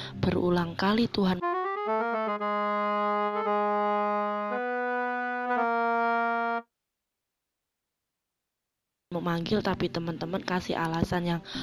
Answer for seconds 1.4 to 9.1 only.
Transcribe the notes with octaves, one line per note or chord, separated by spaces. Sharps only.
F4
F#4
G4
G#4
A3 A4
A#3 A#4
A3 A4
G#3 G#4
G#3 G#4
A4
G#3 G#4
B3 B4
B4
A#3 A#4